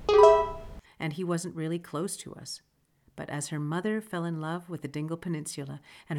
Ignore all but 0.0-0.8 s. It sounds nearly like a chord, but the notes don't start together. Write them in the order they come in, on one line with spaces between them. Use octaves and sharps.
G#4 G4 B5 E5